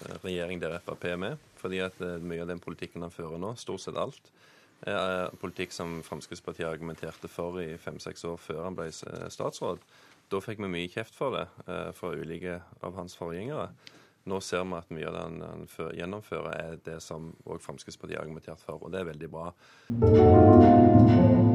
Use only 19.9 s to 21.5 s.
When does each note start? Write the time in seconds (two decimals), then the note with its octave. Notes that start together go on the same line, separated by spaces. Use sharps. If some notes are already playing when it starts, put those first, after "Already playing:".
Already playing: A#2
20.02 G#2 A4
20.18 F#4
20.26 G#2
20.34 F4
20.48 B2 F4
20.72 B2
20.95 A2
21.18 F3